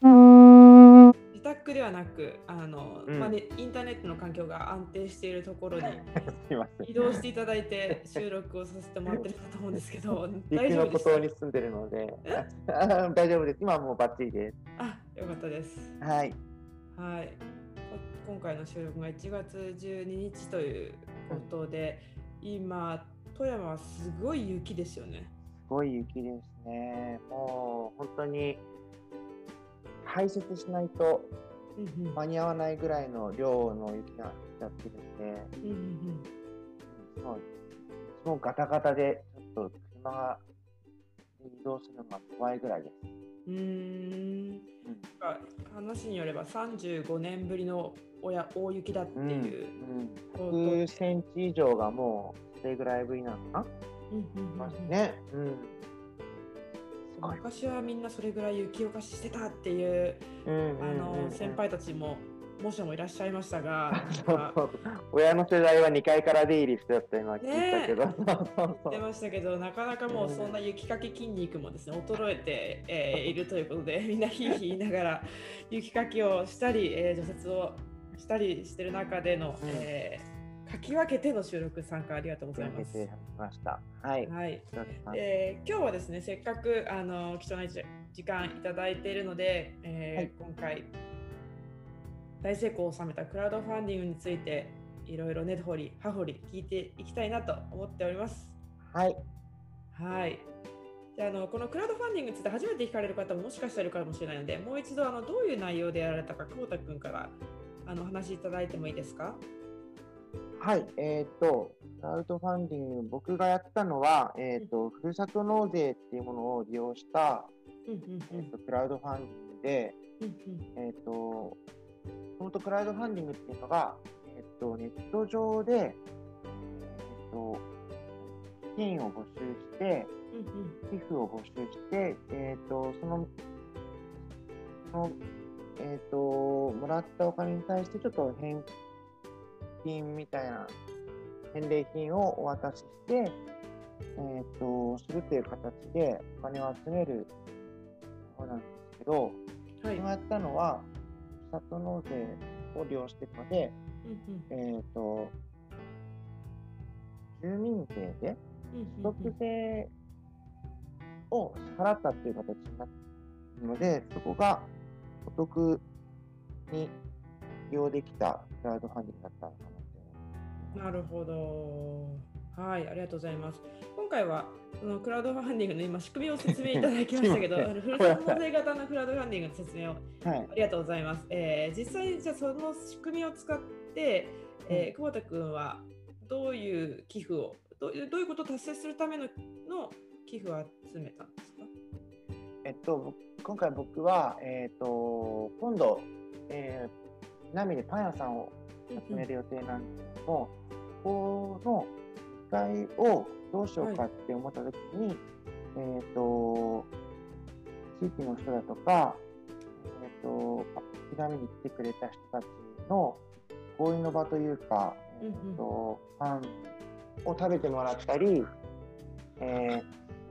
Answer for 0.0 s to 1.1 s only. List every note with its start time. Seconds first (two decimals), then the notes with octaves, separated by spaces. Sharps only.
0.04 C4
0.14 B3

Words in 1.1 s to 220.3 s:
自宅ではなく、あの、うんまあね、インターネットの環境が安定しているところに。移動していただいて収録をさせてもらってるかと思うんですけど、雪の孤大丈夫ですか？島に住んでるので、あ 大丈夫です。今はもうバッチリです。あ、よかったです。はい。はい。こ 今回の収録が1月12日という ことで、今富山はすごい雪ですよね。すごい雪ですね。もう本当に排雪しないとうんうん間に合わないぐらいの量の雪が降っちゃってるんで、うんうんもうもうガタガタでちょっと車が移動するのが怖いぐらいです。うん。話によれば35年ぶりの親大雪だってうん、いう うん、こと。100センチ以上がもうそれぐらいぶりなのかな、うんうんうんね。うん。昔はみんなそれぐらい雪をかししてたっていううんうんうんあうんの先輩たちももしもいらっしゃいましたが、親の世代は2階から出入りしてたっていうのは聞いたけど、 ね ってましたけどなかなかもうそんな雪かき筋肉もですね 衰えて、えーいるということでみんなヒーヒー言いながら雪かきをしたり、えー除雪をしたりしてる中での、えーかき分けての収録参加ありがとうございます。出てました。はい。はい。えー今日はですねせっかくあの貴重な時時間いただいているので、えーはい。今回大成功を収めたクラウドファンディングについていろいろ根掘り葉掘り聞いていきたいなと思っております。はい。はい。じゃああのこのクラウドファンディングについて初めて聞かれる方ももしかしたらいるかもしれないのでもう一度あのどういう内容でやられたか久保田君からあのお話しいただいてもいいですか？はい。えっ、と、クラウドファンディング、僕がやったのは、えっ、と、ふるさと納税っていうものを利用した、えっんとクラウドファンディングで、えっ、と、もともとクラウドファンディングっていうのが、えっ、と、ネット上で、えっ、と、資金を募集して、うん寄付を募集して、えっ、と、その、その、えっ、と、もらったお金に対してちょっと返金みたいな、返礼品をお渡しして、えっ、と、するという形でお金を集めるものなんですけど、うんはい。僕がやったのは、さと納税を利用しているので、うんうんえっ、と、住民税で、所得税を支払ったっていう形になるので、そこがお得に利用できたクラウドファンディングだったのかなって思いなるほど。はい、ありがとうございます。今回はそのクラウドファンディングの今仕組みを説明いただきましたけど、ふるさと納税型のクラウドファンディングの説明を。はいあ。りがとうございます。えー実際にじゃあその仕組みを使って、えー久保田君はどういう寄付をどういうどういうことを達成するためのの寄付を集めたんですか？えっと、僕今回僕は、えっと、今度、えー、ナミでパン屋さんを集める予定なんですけども、ここの階をどうしようかって思った時に、えっ、と、地域の人だとか、えっ、と、手紙に来てくれた人たちの合意の場というか、えっ、と、パンを食べてもらったり、えー